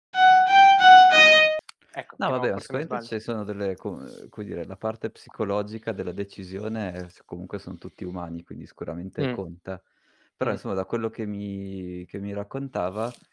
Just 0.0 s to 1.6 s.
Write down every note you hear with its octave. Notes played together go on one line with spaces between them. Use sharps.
F#5
G5
F#5
D#5